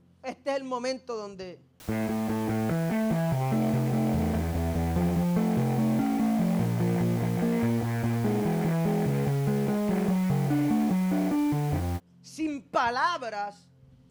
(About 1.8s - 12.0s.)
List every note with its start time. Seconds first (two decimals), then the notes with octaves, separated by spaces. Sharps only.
1.89 A2
2.09 A2
2.29 A2
2.49 A2
2.71 E3
2.91 A3
3.11 E3
3.32 C3
3.52 A3
3.73 C3
3.93 A3
4.14 E2
4.34 E2
4.55 E2
4.75 E2
4.96 F3
5.16 F3
5.36 A3
5.57 C3
5.78 A3
5.99 C#4
6.19 A3
6.39 F3
6.59 A#2
6.80 F3
7.00 A#2
7.22 F3
7.42 A#3
7.63 A#2
7.83 A#2
8.04 A#2
8.24 G#3
8.45 E3
8.65 E3
8.85 G#3
9.06 C#3
9.27 C#3
9.47 G#3
9.68 G#3
9.89 F#3
10.08 F#3
10.30 C#3
10.50 D4
10.70 A3
10.91 F#3
11.11 D4
11.31 D4
11.52 D3
11.72 F2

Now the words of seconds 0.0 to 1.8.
este es el momento donde